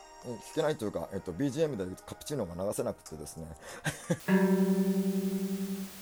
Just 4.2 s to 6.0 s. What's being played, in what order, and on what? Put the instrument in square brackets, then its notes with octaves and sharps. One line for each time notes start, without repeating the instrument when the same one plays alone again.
[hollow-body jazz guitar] F#3 G3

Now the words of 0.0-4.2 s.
聞けないというか、えっと、BGM でカプチーノが流せなくてですね